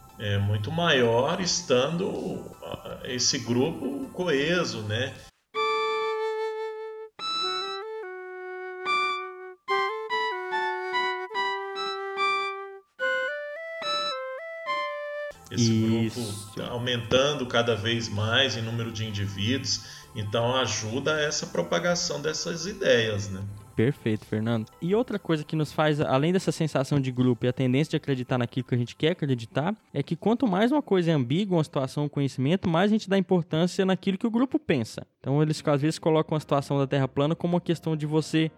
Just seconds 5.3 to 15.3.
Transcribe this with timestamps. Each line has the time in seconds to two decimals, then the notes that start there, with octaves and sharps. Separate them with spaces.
5.55 A4 D6
7.20 E6
7.42 F#4
7.62 G4
7.82 A4
8.03 F#4
8.86 D6
9.69 G4 C6
9.89 A4
10.11 A4 B5
10.32 F#4
10.52 A5
10.93 B5
11.30 A4
11.35 G4 B5
11.76 E6
12.18 D6
13.00 C5 F#6
13.28 D5
13.56 E5
13.83 D5 E6
14.11 C5
14.39 E5
14.67 D5 C6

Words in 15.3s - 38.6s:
Esse Isso. grupo aumentando cada vez mais em número de indivíduos, então ajuda essa propagação dessas ideias, né? Perfeito, Fernando. E outra coisa que nos faz, além dessa sensação de grupo e a tendência de acreditar naquilo que a gente quer acreditar, é que quanto mais uma coisa é ambígua, uma situação, um conhecimento, mais a gente dá importância naquilo que o grupo pensa. Então eles às vezes colocam a situação da Terra plana como uma questão de você